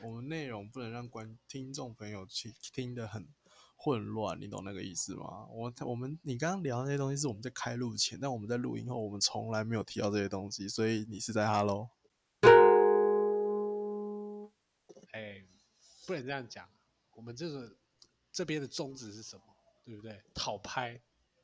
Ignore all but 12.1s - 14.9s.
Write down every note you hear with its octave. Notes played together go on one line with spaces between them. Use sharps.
G#3 F#4 A#4